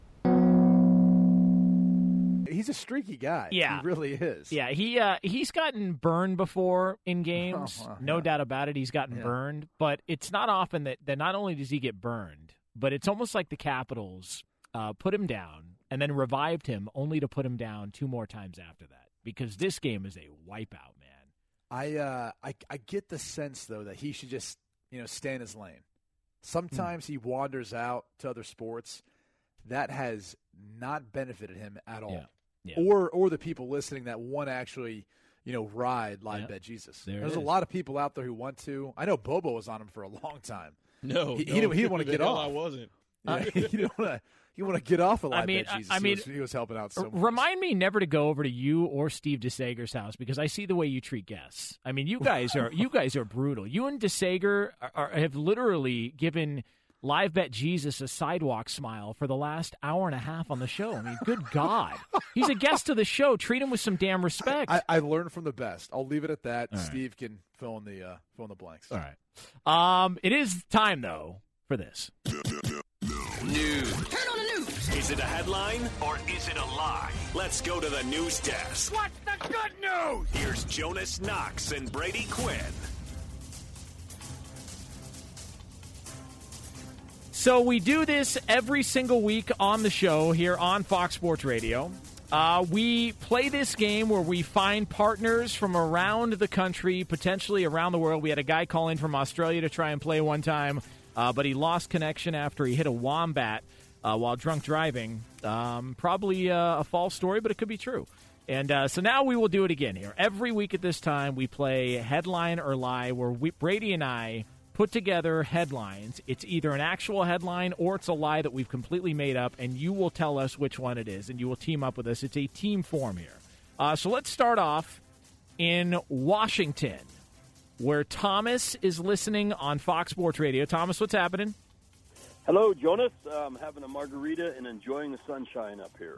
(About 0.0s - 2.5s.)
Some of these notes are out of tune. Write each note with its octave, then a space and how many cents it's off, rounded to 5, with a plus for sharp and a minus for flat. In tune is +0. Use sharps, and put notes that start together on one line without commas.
F#3 -35 B3 +20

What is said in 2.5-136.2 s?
He's a streaky guy. Yeah. he really is. yeah, he uh, he's gotten burned before in games, Oh, wow, no doubt about it. He's gotten Yeah. burned, but it's not often that that not only does he get burned, but it's almost like the Capitals uh, put him down and then revived him, only to put him down two more times after that. Because this game is a wipeout, man. I uh, I I get the sense though that he should just you know stay in his lane. Sometimes he wanders out to other sports. That has not benefited him at all. Yeah. Yeah. or or the people listening that want to actually you know ride live Yeah. bet Jesus. There it There's a lot of people out there who want to. I know Bobo was on him for a long time. No, he, no, he didn't, he didn't want to get hell off. I wasn't. Uh, he didn't want to. He want to get off a live I mean, bet Jesus. I He mean, was- he, was, helping out so much. Remind me never to go over to you or Steve DeSager's house because I see the way you treat guests. I mean, you guys are you guys are brutal. You and DeSager are, are, have literally given Live Bet Jesus a sidewalk smile for the last hour and a half on the show. I mean, good God, he's a guest of the show. Treat him with some damn respect. I, I learned from the best. I'll leave it at that. Steve can fill in the uh, fill in the blanks. All right. Um, it is time though for this. News. Turn on the news. Is it a headline or is it a lie? Let's go to the news desk. What's the good news? Here's Jonas Knox and Brady Quinn. So we do this every single week on the show here on Fox Sports Radio. Uh, we play this game where we find partners from around the country, potentially around the world. We had a guy call in from Australia to try and play one time, uh, but he lost connection after he hit a wombat uh, while drunk driving. Um, probably uh, a false story, but it could be true. And uh, so now we will do it again here. Every week at this time, we play Headline or Lie, where we, Brady and I put together headlines. It's either an actual headline or it's a lie that we've completely made up, and you will tell us which one it is, and you will team up with us. It's a team form here. Uh, so let's start off in Washington, where Thomas is listening on Fox Sports Radio. Thomas, what's happening? Hello, Jonas. I'm having a margarita and enjoying the sunshine up here.